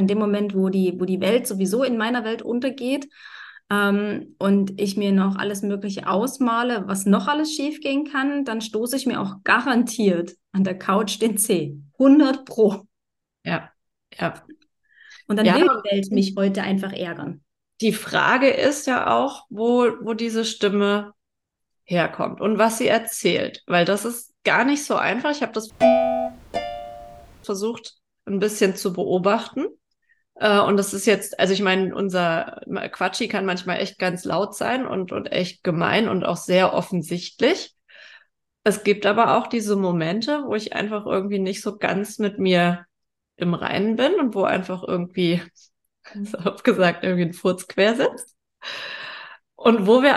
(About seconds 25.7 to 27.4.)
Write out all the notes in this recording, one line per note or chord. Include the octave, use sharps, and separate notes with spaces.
B3 E5 F5 G5
D5 F5